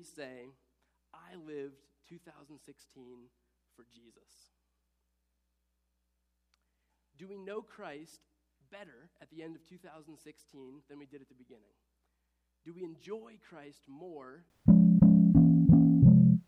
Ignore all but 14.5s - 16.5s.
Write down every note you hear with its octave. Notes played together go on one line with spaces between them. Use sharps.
F3 G#3 C#4
F3 G#3 C#4
E3 A#3 C#4
E3 A#3 C#4
C3 F3 G#3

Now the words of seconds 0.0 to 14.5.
say, I lived 2016 for Jesus? Do we know Christ better at the end of 2016 than we did at the beginning? Do we enjoy Christ more